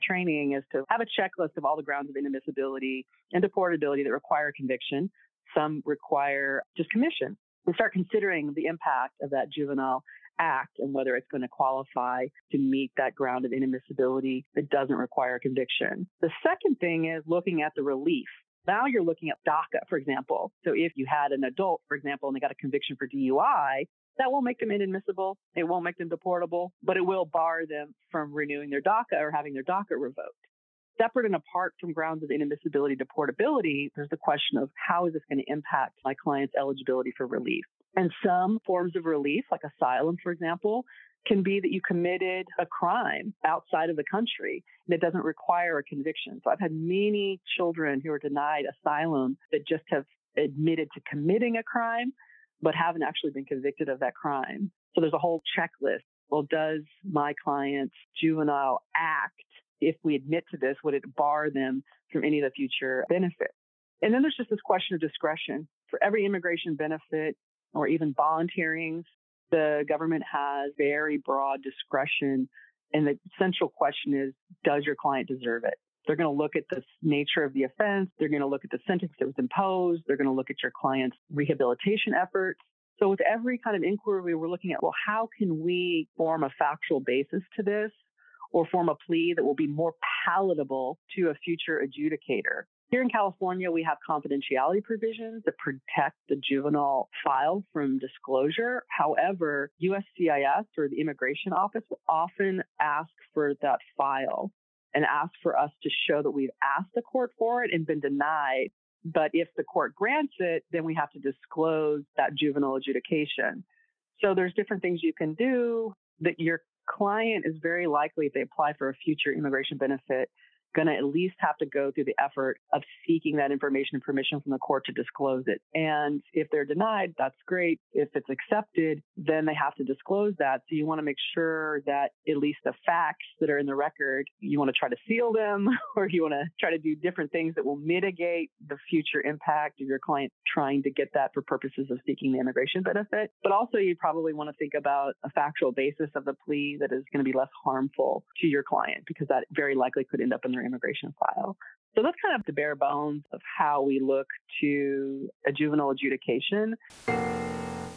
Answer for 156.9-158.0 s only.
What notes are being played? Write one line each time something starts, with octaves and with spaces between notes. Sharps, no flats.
F1 A#3 F#4 C7